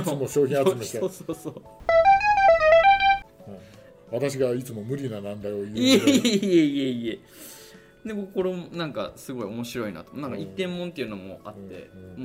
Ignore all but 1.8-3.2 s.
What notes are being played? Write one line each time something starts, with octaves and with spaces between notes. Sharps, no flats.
E5
G5
G#5
G5
E5
D#5
E5
G5
G5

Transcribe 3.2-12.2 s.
うん。私がいつも無理な難題を言う。いえいえいえいえ。でもこれもなんかすごい面白いなと。なんか一点もんっていうのもあって、うん。